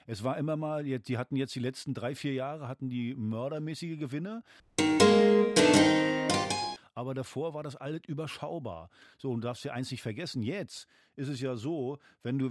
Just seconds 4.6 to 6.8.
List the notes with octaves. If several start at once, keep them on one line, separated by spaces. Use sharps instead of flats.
D#3
G#3 A#3
B2 D#3 A3 D4 A4
D#3 C4 D#4
F4 G4
G#5